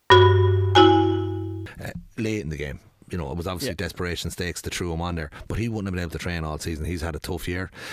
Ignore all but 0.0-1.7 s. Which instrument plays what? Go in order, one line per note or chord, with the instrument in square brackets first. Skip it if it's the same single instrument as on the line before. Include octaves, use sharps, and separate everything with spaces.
[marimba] G2 F#4
E4 F#4 G#5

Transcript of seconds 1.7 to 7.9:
uh, late in the game. You know, it was obviously Yeah. desperation stakes to throw him on there, but he wouldn't have been able to train all season. He's had a tough year.